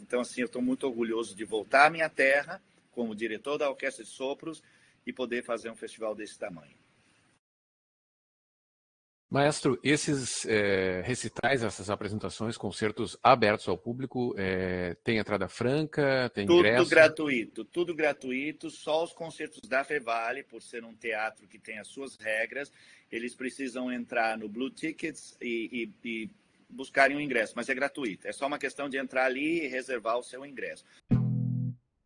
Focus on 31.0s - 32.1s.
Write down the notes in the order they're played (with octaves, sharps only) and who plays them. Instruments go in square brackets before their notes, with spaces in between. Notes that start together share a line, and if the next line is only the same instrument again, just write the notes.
[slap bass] B2 E3 G#3 B3